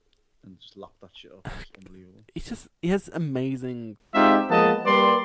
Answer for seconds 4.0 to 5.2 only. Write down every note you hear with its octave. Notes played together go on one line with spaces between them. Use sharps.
G#3 C4 D#4 F4 G4 E5
F3 G#3 A#3 B3 D#5 A5
G3 A#3 B4 D5 C6